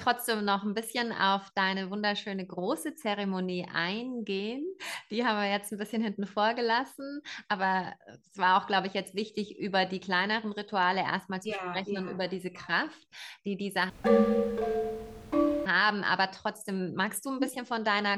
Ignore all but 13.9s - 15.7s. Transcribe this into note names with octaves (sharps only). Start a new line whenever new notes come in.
G#3 A3 A#4 B4 C#5 D6
A4 F5
D4 E4 D5